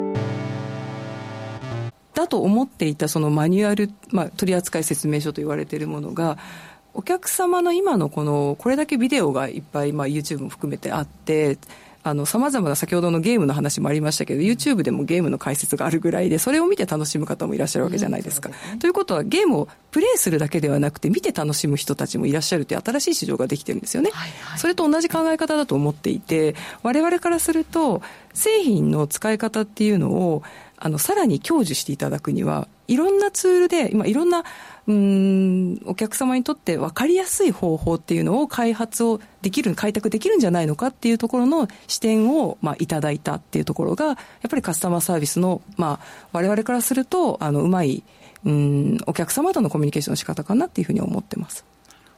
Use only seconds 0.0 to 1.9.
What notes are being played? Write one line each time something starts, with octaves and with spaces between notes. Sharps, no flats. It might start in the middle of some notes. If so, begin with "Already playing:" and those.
Already playing: G3 D4 A4
A2 C3
C3
A#2